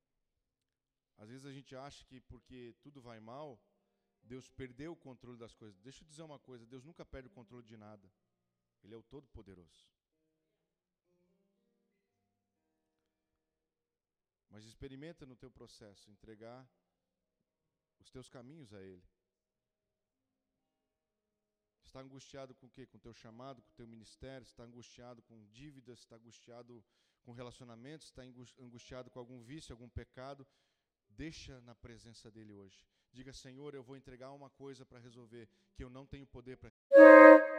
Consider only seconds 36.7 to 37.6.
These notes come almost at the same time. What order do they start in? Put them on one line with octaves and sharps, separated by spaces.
C#5 D#4 C5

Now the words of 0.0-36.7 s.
Às vezes a gente acha que porque tudo vai mal, Deus perdeu o controle das coisas. Deixa eu dizer uma coisa: Deus nunca perde o controle de nada. Ele é o Todo-Poderoso. Mas experimenta no teu processo entregar os teus caminhos a Ele. Está angustiado com o quê? Com o teu chamado, com o teu ministério, está angustiado com dívidas, está angustiado com relacionamentos, está angustiado com algum vício, algum pecado. Deixa na presença dele hoje. Diga, Senhor, eu vou entregar uma coisa para resolver que eu não tenho poder para